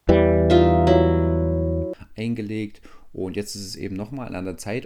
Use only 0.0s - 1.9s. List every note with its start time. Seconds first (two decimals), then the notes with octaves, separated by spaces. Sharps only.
0.09 E2 E3 G3
0.50 D#4 F4 E5
0.87 F#3 E4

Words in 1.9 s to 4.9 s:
eingelegt und jetzt ist es eben nochmal an der Zeit.